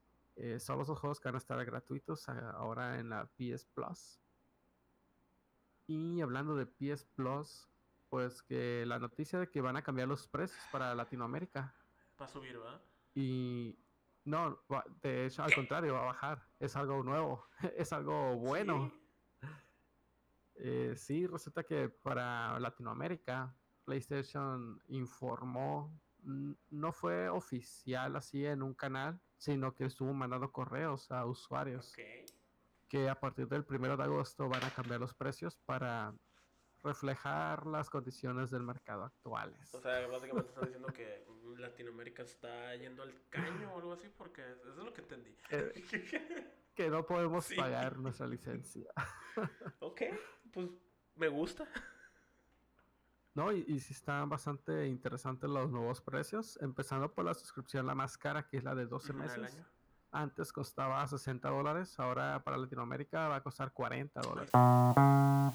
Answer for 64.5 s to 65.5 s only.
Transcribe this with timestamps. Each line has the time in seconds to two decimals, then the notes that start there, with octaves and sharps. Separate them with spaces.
64.54 B2
64.97 C#3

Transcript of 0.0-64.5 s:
Eh, son los dos juegos que van a estar gratuitos ahora en la PS Plus. Y hablando de PS Plus, pues que la noticia de que van a cambiar los precios para Latinoamérica. Va a subir, ¿verdad? Y no, de hecho al contrario, va a bajar. Es algo nuevo, es algo bueno. ¿Sí? Eh, sí, resulta que para Latinoamérica, PlayStation informó, no fue oficial así en un canal, sino que estuvo mandando correos a usuarios. Okay que a partir del primero de agosto van a cambiar los precios para reflejar las condiciones del mercado actuales. O sea, básicamente están diciendo que Latinoamérica está yendo al caño o algo así, porque eso es lo que entendí. Eh, que no podemos pagar nuestra licencia. ok, pues me gusta. No, y, y sí están bastante interesantes los nuevos precios, empezando por la suscripción la más cara, que es la de 12 meses. Antes costaba 60 dólares, ahora para Latinoamérica va a costar 40 dólares.